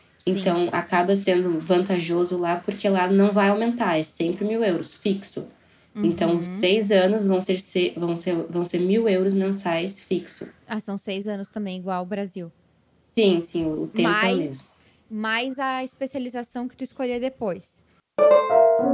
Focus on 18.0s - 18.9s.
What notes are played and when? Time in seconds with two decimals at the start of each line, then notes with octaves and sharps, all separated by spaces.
18.18 A4 D5
18.31 C5
18.50 A#4 E5 F5
18.79 B3 C#4